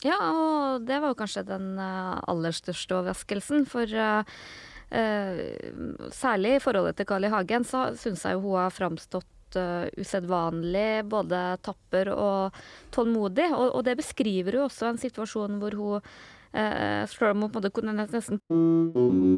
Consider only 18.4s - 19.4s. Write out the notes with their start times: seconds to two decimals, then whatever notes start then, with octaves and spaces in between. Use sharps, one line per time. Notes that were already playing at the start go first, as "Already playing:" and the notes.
18.50 E3
18.95 B2
19.09 F#2
19.21 F#2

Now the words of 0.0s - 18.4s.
Ja, og det var jo kanskje den aller største overraskelsen. For uh, Uh, særlig i forholdet til Carl I. Hagen, så syns jeg hun har framstått uh, usedvanlig både tapper og tålmodig. Og, og, det beskriver jo også en situasjon hvor hun uh, Selv om hun nesten